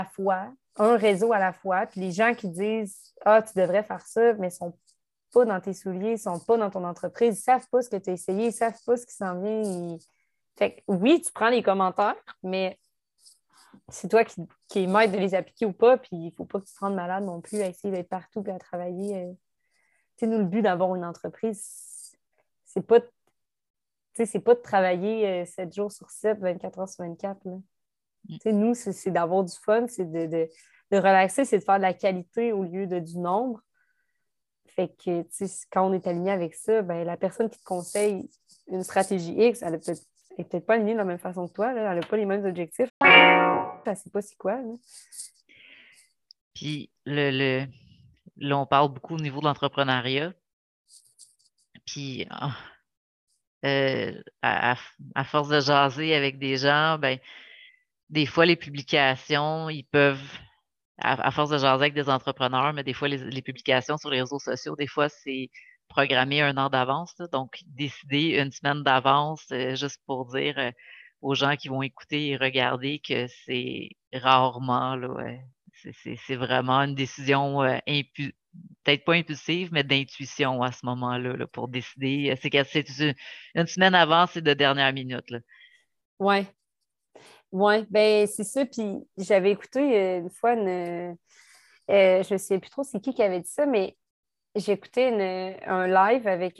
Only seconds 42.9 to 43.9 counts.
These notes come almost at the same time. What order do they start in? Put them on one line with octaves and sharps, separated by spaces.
C#4 F#4 F3 A#4 D4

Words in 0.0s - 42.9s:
fois, un réseau à la fois. Puis les gens qui disent Ah, tu devrais faire ça, mais ne sont pas dans tes souliers, ils ne sont pas dans ton entreprise, ils ne savent pas ce que tu as essayé, ils ne savent pas ce qui s'en vient. Fait oui, tu prends les commentaires, mais c'est toi qui, qui es maître de les appliquer ou pas, puis il ne faut pas que tu te rendes malade non plus à essayer d'être partout et à travailler. Euh. Tu sais, nous, le but d'avoir une entreprise, c'est pas c'est pas de travailler 7 euh, jours sur 7, 24 heures sur 24. Là. Mm. Nous, c'est d'avoir du fun, c'est de, de, relaxer, c'est de faire de la qualité au lieu de du nombre. Fait que quand on est aligné avec ça, ben, la personne qui te conseille une stratégie X, elle n'est peut-être peut pas alignée de la même façon que toi. Là. Elle n'a pas les mêmes objectifs,